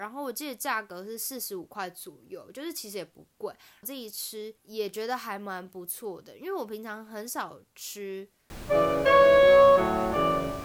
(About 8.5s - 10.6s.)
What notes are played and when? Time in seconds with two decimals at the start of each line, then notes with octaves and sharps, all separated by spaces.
8.69 F#2 C#3 E3 D5
9.05 G#2 E3 C#5
9.41 B2 F#3
9.77 A2 F#3
10.12 F#2 C#3 E3 D5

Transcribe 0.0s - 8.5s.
然后我记得价格是四十五块左右，就是其实也不贵。自己吃也觉得还蛮不错的，因为我平常很少吃